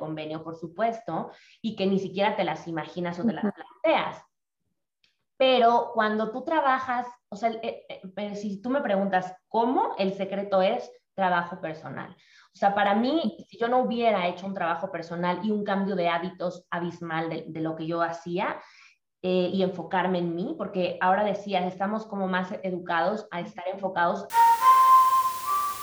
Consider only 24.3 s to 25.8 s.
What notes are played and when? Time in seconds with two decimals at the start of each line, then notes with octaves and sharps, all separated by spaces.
24.33 A#5
24.61 C6
25.46 D6